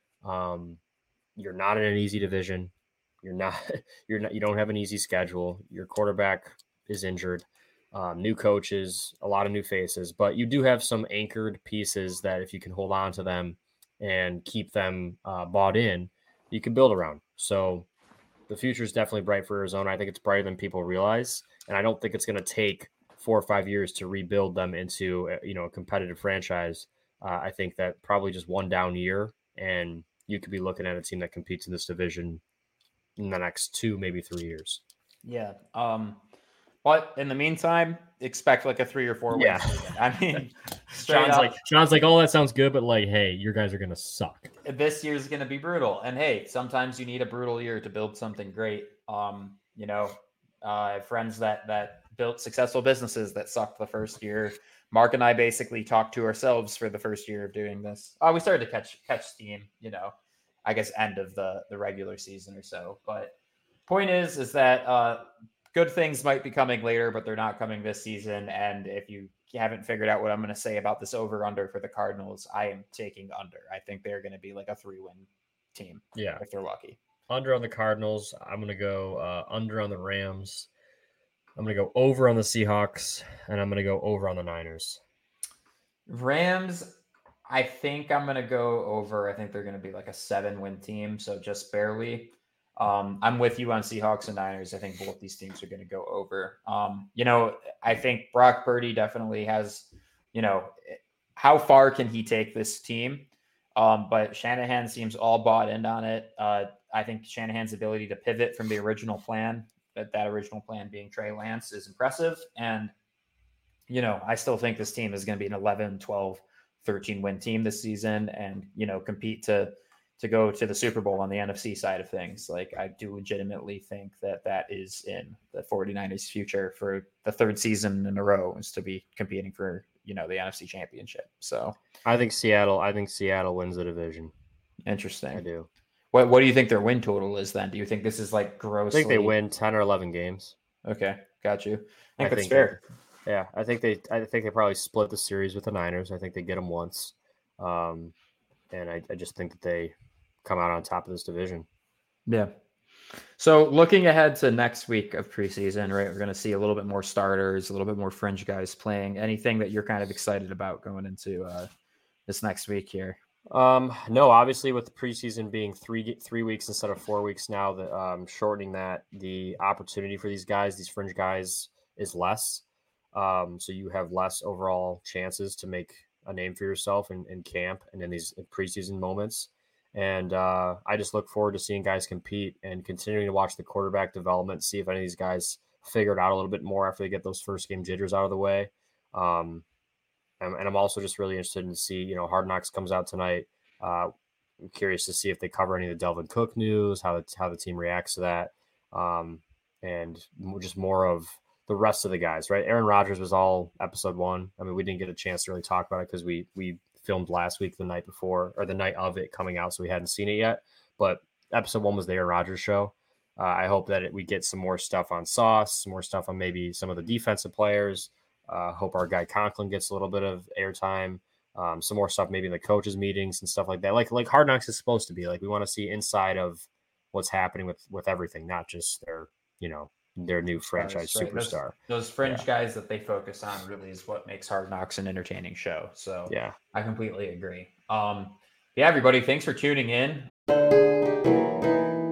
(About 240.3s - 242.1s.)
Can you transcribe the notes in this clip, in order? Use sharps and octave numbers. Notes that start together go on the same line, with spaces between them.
D3 C5 F#5
G#4
D#4 G4
E3 F#3 A#3
E3 D#4